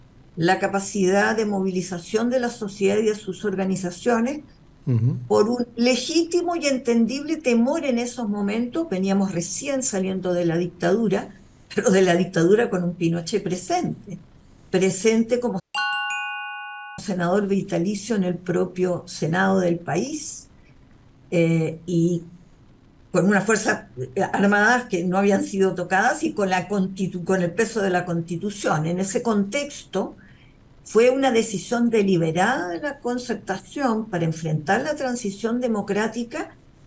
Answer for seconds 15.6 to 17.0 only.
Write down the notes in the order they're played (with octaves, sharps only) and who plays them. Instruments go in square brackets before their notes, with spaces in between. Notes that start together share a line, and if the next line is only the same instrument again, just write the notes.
[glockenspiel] G#5 C#6 F#6 F7
F7
D#7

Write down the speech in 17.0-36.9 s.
senador vitalicio en el propio Senado del país eh, y con unas fuerzas eh, armadas que no habían sido tocadas y con, el peso de la constitución. En ese contexto, fue una decisión deliberada de la concertación para enfrentar la transición democrática